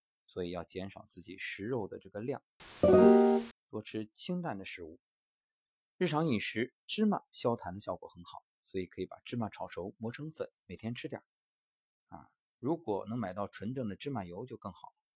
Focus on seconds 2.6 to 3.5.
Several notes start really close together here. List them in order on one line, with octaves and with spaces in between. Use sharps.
D5 F#4 D#5 A#3 G4